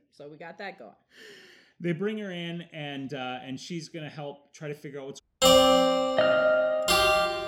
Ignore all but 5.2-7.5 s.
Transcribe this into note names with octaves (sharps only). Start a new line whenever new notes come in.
C4 D5
D#5 F6
F4 G4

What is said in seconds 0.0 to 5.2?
so we got that going. They bring her in and uh, and she's gonna help try to figure out what's